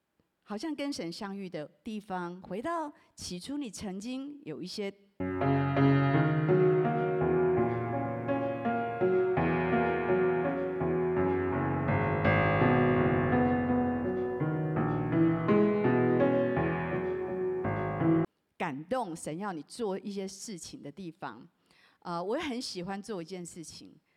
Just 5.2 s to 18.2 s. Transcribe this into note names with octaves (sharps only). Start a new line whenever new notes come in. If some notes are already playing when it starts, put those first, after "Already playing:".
Already playing: F#2
C#3
C#3
D#3
F#3
A#3
E2
A#2
C#4
C#4
A#3
F#3
E2
A#3
F#3
C#4
E2
F#2
F#1
G#1
G#1
B2
F#1
B3
B3
F#3
D#3
A#1
E3
G#3
B2
C#4
E2
F#3
F#3
G#1
E3